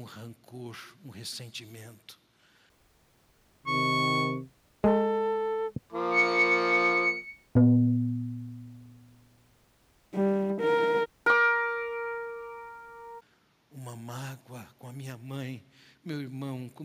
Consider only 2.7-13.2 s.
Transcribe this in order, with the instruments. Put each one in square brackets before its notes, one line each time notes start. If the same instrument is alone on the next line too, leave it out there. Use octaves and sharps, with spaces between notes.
[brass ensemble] C3 D#3 [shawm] C#6
[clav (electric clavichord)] G#3 [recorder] A4
[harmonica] F3 A#3
[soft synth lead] C#7
[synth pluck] A#2 B3
[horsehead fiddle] G3
A#4
[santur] A#4 D6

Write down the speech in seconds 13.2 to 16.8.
uma mágoa com a minha mãe, meu irmão, com